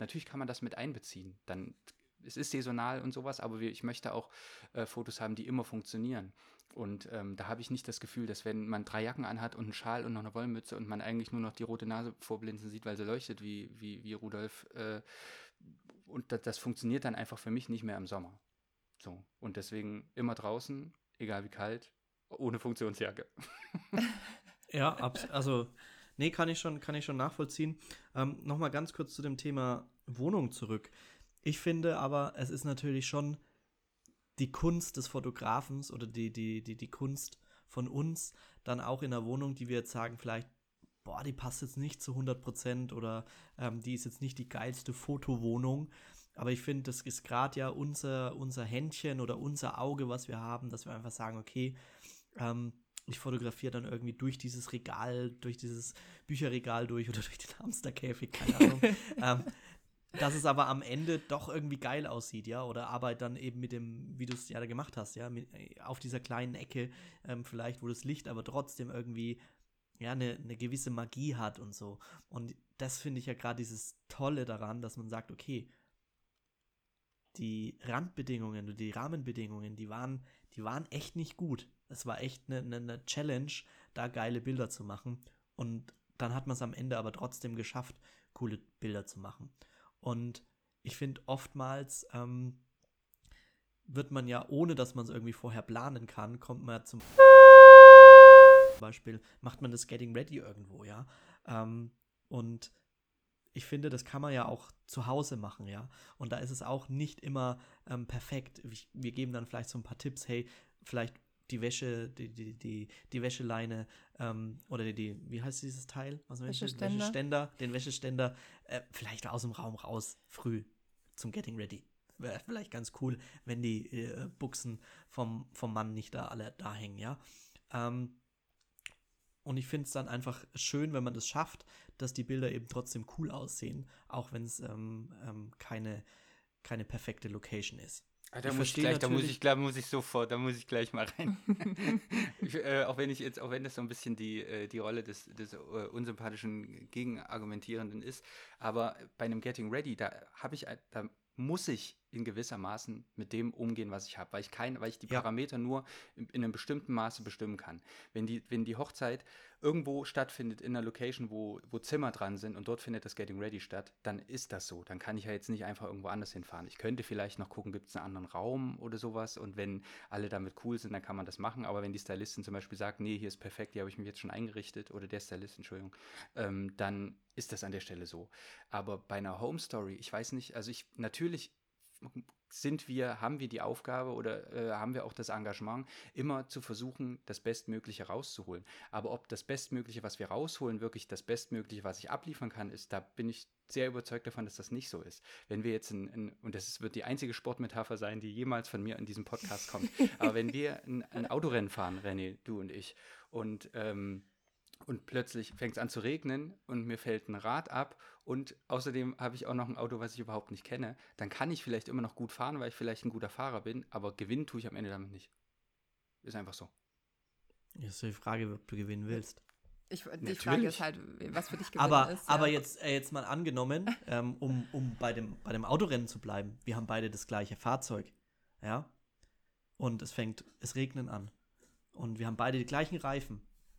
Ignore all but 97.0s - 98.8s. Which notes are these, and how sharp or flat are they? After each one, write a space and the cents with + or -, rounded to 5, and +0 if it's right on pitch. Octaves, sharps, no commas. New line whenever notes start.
C5 +30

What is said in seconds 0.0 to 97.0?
Natürlich kann man das mit einbeziehen. Dann es ist saisonal und sowas, aber ich möchte auch äh, Fotos haben, die immer funktionieren. Und ähm, da habe ich nicht das Gefühl, dass wenn man drei Jacken anhat und einen Schal und noch eine Wollmütze und man eigentlich nur noch die rote Nase vorblinzen sieht, weil sie leuchtet wie, wie, wie Rudolf. Äh, und das, das funktioniert dann einfach für mich nicht mehr im Sommer. So. Und deswegen immer draußen, egal wie kalt, ohne Funktionsjacke. ja, also Nee, kann ich schon, kann ich schon nachvollziehen. Ähm, Nochmal ganz kurz zu dem Thema Wohnung zurück. Ich finde aber, es ist natürlich schon die Kunst des Fotografens oder die, die, die, die Kunst von uns, dann auch in der Wohnung, die wir jetzt sagen, vielleicht, boah, die passt jetzt nicht zu 100 Prozent oder ähm, die ist jetzt nicht die geilste Fotowohnung. Aber ich finde, das ist gerade ja unser, unser Händchen oder unser Auge, was wir haben, dass wir einfach sagen, okay, ähm, ich fotografiere dann irgendwie durch dieses Regal, durch dieses Bücherregal durch oder durch den Hamsterkäfig, keine Ahnung. ähm, dass es aber am Ende doch irgendwie geil aussieht, ja, oder Arbeit dann eben mit dem, wie du es ja da gemacht hast, ja, mit, äh, auf dieser kleinen Ecke, ähm, vielleicht, wo das Licht aber trotzdem irgendwie, ja, eine, eine gewisse Magie hat und so. Und das finde ich ja gerade dieses Tolle daran, dass man sagt, okay, die Randbedingungen und die Rahmenbedingungen, die waren, die waren echt nicht gut es war echt eine, eine, eine Challenge, da geile Bilder zu machen. Und dann hat man es am Ende aber trotzdem geschafft, coole Bilder zu machen. Und ich finde, oftmals ähm, wird man ja, ohne dass man es irgendwie vorher planen kann, kommt man ja zum